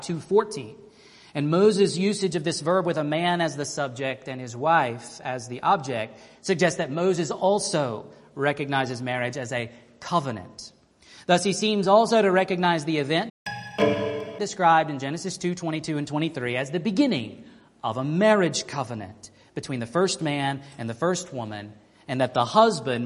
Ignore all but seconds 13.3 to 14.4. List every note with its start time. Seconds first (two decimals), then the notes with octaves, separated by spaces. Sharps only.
13.47 G#5
13.79 G#2 D3 E4